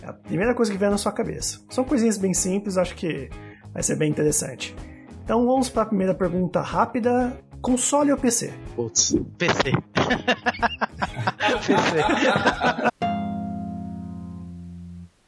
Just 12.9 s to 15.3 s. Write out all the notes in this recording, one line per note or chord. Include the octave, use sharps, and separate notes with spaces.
F2 G#2 F5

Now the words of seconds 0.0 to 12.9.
É a primeira coisa que vier na sua cabeça. São coisinhas bem simples, acho que vai ser bem interessante. Então vamos para a primeira pergunta rápida. Console ou PC? Putz, PC. PC.